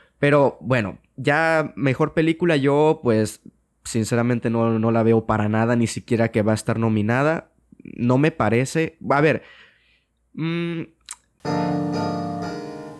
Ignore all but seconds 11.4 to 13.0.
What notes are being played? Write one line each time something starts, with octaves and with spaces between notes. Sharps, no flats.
G#2 D3 F3 A#3 D4
D3
G#2 F3 A#3 D4
D#2 D#3 G#3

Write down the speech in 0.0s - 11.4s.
Pero bueno, ya mejor película yo pues sinceramente no, no la veo para nada, ni siquiera que va a estar nominada. No me parece... A ver, mm,